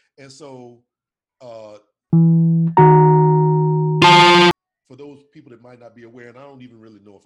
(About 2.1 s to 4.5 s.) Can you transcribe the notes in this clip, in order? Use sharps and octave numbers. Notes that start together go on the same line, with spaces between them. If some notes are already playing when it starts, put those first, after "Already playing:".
E3
D#3 F#4 A#5
F4 A5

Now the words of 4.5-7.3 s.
for those people that might not be aware, and I don't even really know if